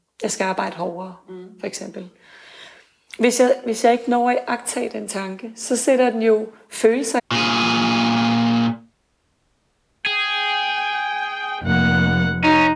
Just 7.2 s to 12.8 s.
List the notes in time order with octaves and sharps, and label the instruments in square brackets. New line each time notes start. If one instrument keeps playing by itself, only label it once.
[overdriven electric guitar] A#2 G#4
[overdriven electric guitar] G#4 [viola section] G5
[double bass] F1 [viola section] A#3 F#5
[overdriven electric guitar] C#4 [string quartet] D#4 [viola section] F#4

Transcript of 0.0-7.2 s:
jeg skal arbejde hårdere, mm. for eksempel. Hvis jeg, hvis jeg ikke når at agtage den tanke, så sætter den jo følelser